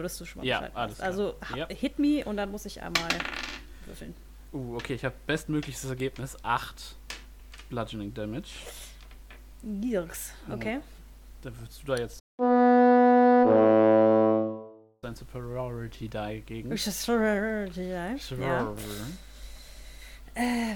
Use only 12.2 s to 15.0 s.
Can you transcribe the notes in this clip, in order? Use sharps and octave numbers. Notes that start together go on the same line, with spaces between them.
B3
A2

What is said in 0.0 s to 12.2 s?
dass du schon mal Ja, alles klar. Also Ja. hit me und dann muss ich einmal würfeln. Uh, okay, ich habe bestmögliches Ergebnis. 8 Bludgeoning Damage. Yes, okay. Da würdest du da jetzt